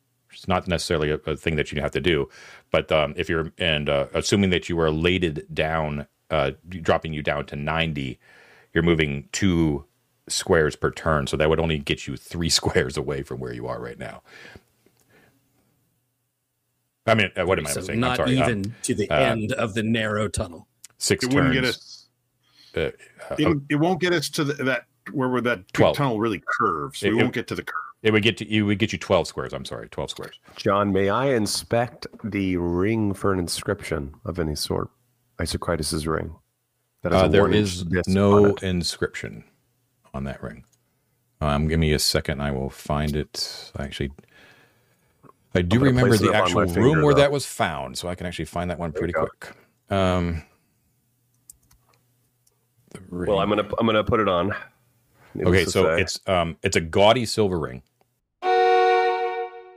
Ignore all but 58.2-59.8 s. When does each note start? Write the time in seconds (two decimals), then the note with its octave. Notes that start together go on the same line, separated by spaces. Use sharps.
58.43 F#4 A#4